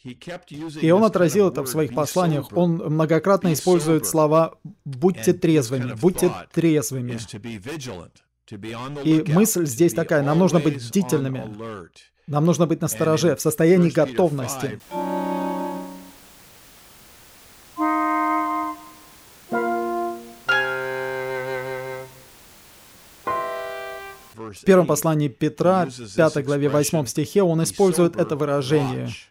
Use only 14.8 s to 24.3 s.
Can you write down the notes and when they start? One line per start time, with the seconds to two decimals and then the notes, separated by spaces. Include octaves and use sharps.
14.91 F#3 C#4 D#4 F4 D5 A5
17.77 D#4 F5 C6
19.52 A#3 F4 F5 B5
20.49 C3 G#5 F6
23.27 G4 B4 D#5 E5 C6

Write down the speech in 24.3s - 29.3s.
В первом послании Петра, 5 главе 8 стихе, он использует это выражение.